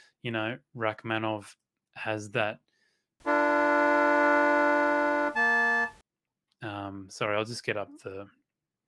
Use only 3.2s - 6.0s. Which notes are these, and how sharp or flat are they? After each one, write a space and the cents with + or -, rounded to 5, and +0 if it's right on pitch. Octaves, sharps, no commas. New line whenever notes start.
D4 +0 F4 -45 A#4 -40
A#3 +0 A5 -15